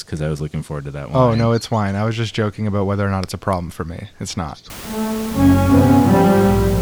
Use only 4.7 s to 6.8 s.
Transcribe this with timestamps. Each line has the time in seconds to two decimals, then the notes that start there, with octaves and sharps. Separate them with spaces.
4.85 A3
5.31 F#1 C#4
5.69 G1 C3 B3 C#4
6.02 G#2 F3 G3
6.43 A#1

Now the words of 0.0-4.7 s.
Because I was looking forward to that one. Oh no, it's wine. I was just joking about whether or not it's a problem for me. It's not.